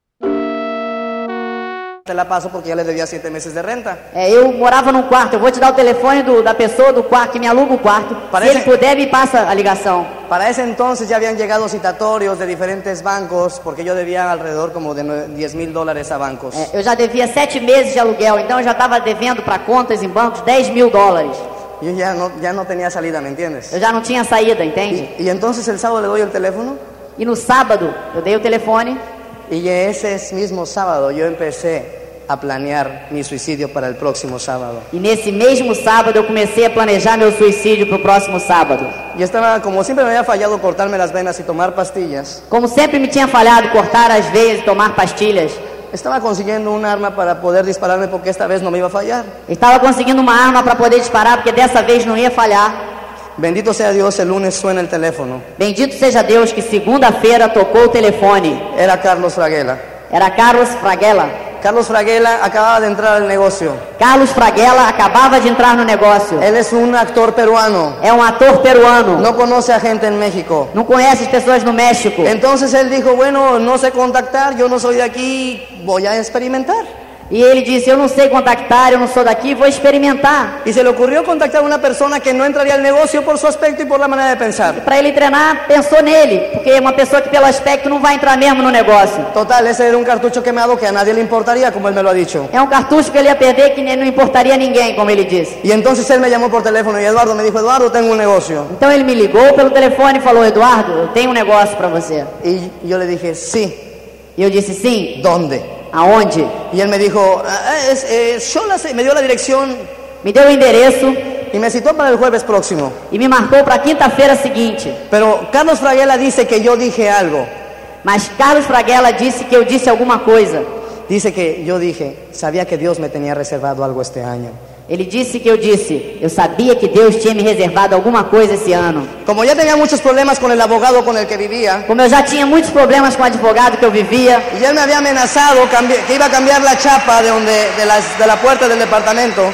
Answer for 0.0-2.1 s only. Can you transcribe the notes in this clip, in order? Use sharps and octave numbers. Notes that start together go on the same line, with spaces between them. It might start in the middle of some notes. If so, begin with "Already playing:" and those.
A#3 D4 G4 E5
F#4